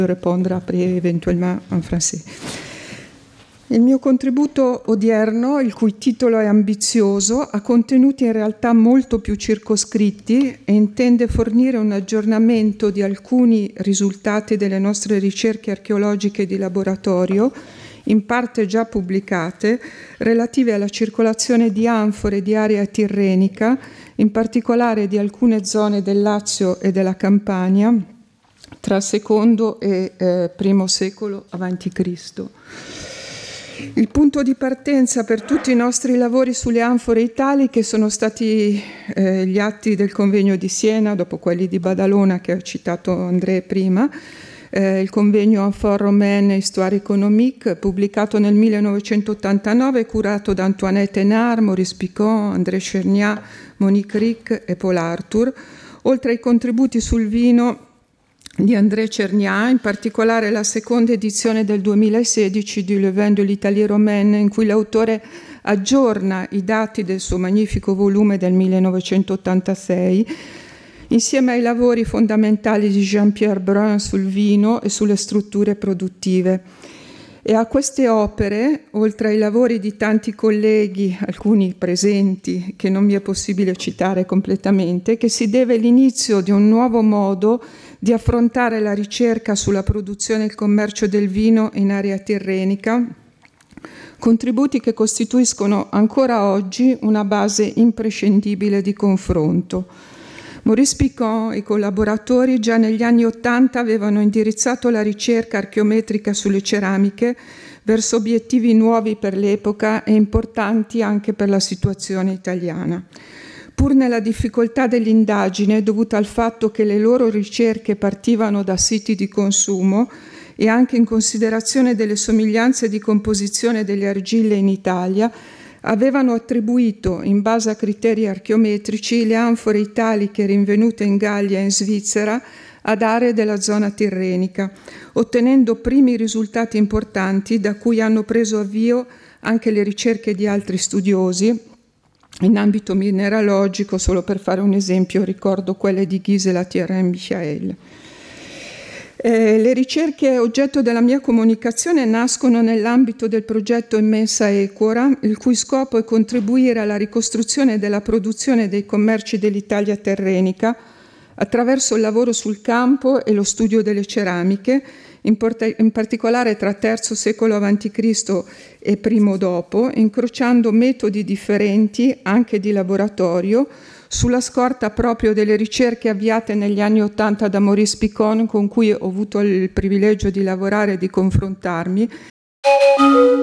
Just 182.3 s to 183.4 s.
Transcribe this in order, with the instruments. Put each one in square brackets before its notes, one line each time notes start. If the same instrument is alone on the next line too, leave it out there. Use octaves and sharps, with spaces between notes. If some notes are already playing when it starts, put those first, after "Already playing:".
[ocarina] C#5 [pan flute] G#5
[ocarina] C#5 [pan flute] G#5
[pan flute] C#4 [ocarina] D#6
[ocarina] B4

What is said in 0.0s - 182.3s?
répondre après éventuellement en français. Il mio contributo odierno, il cui titolo è ambizioso, ha contenuti in realtà molto più circoscritti e intende fornire un aggiornamento di alcuni risultati delle nostre ricerche archeologiche di laboratorio, in parte già pubblicate, relative alla circolazione di anfore di area tirrenica, in particolare di alcune zone del Lazio e della Campania, tra II e eh, I secolo a.C. Il punto di partenza per tutti i nostri lavori sulle anfore italiche sono stati eh, gli atti del convegno di Siena, dopo quelli di Badalona che ha citato Andrea prima, eh, il convegno Enfant Romaine Histoire Économique, pubblicato nel 1989, curato da Antoinette Hénard, Maurice Picon, André Cherniat, Monique Rick e Paul Arthur, oltre ai contributi sul vino di André Cerniat, in particolare la seconda edizione del 2016 di Le Vin de l'Italie Romaine, in cui l'autore aggiorna i dati del suo magnifico volume del 1986, insieme ai lavori fondamentali di Jean-Pierre Brun sul vino e sulle strutture produttive. E a queste opere, oltre ai lavori di tanti colleghi, alcuni presenti, che non mi è possibile citare completamente, che si deve l'inizio di un nuovo modo di affrontare la ricerca sulla produzione e il commercio del vino in area tirrenica, contributi che costituiscono ancora oggi una base imprescindibile di confronto. Maurice Picon e i collaboratori già negli anni Ottanta avevano indirizzato la ricerca archeometrica sulle ceramiche verso obiettivi nuovi per l'epoca e importanti anche per la situazione italiana. Pur nella difficoltà dell'indagine dovuta al fatto che le loro ricerche partivano da siti di consumo e anche in considerazione delle somiglianze di composizione delle argille in Italia, avevano attribuito, in base a criteri archeometrici, le anfore italiche rinvenute in Gallia e in Svizzera ad aree della zona tirrenica, ottenendo primi risultati importanti da cui hanno preso avvio anche le ricerche di altri studiosi, in ambito mineralogico, solo per fare un esempio, ricordo quelle di Gisela Thierry Michael. Eh, le ricerche oggetto della mia comunicazione nascono nell'ambito del progetto Immensa Equora, il cui scopo è contribuire alla ricostruzione della produzione dei commerci dell'Italia terrenica attraverso il lavoro sul campo e lo studio delle ceramiche, in, porta- in particolare tra III secolo a.C. e primo dopo, incrociando metodi differenti anche di laboratorio sulla scorta proprio delle ricerche avviate negli anni Ottanta da Maurice Picon, con cui ho avuto il privilegio di lavorare e di confrontarmi